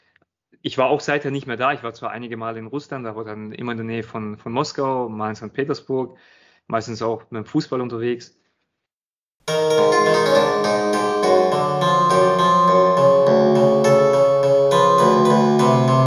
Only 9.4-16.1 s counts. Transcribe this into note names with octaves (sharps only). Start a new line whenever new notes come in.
D#3 A#4
A#4
G#2
F4
D#3
D#4
C#4
G#2 D4
G#2 D#4
G#2 G4
F#2 F#4
D3
F3
F#2 G4
F3
F#2
C#3
D2
C#3
C#3 A4
C#3
C#3
F3 B4
D2 B4
D2 B4
C3 B4
C3